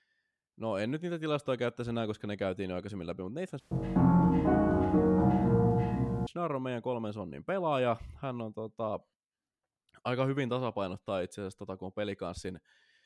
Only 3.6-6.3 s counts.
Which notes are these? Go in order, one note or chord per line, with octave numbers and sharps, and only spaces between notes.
F#1
F2 C3 F#3 C#4
D#2
C#3 G#3 D#4 F#4
F#2
D#3 F#3 A#3
C2
A#2 F3 A#3
C2
C3 F#3 A#3 F4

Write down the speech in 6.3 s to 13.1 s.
Schnarr on meidän kolmen sonnin pelaaja. Hän on tota, aika hyvin tasapainottaa itse asiassa, tota, kun on pelikanssin